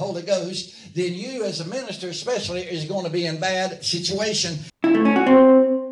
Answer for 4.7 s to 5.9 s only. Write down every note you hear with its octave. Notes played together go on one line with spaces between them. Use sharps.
E4
A3
C#4
F#4
C4